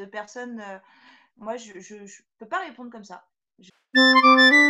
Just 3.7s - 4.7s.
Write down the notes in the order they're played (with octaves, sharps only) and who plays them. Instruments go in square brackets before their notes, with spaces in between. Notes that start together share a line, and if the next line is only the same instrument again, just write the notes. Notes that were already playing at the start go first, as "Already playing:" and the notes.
[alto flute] C4 [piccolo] A6
[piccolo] C6
[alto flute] C4 [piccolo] D6
[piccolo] A6
[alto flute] D4 [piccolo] B6